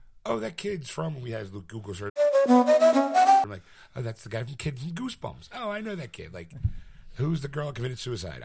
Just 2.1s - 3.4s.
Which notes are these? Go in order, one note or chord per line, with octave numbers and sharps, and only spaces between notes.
D5
C#5
B3
D#5
E5
C#4
F#5
G5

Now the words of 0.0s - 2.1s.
oh, that kid's from. We had Google search.